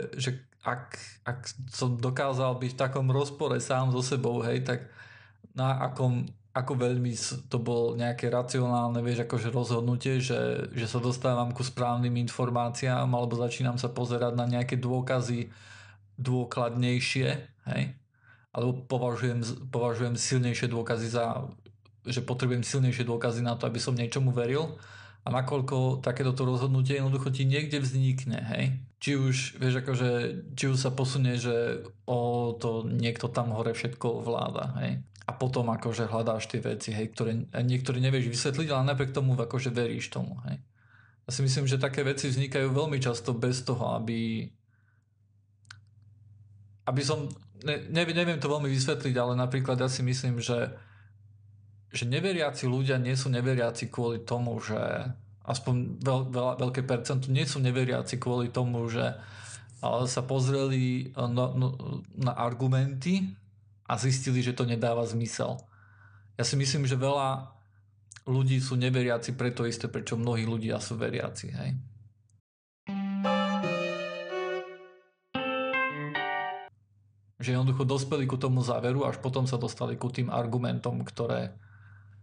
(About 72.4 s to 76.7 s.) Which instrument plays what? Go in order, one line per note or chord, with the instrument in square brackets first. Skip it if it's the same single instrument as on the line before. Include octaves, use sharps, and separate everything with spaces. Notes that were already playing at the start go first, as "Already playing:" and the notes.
[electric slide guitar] G3
[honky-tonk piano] C5 G#5 E6 [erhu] D5
[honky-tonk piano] F3 [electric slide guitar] D5 [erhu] D#5
[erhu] F#4
[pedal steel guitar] C4 A4
C5
D3
G4 D5 F#5 A#5